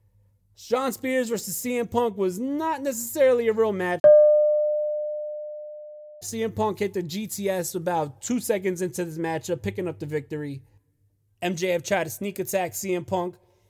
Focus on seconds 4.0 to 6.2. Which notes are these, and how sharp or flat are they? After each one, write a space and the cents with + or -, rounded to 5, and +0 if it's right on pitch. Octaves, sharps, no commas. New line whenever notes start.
D5 +40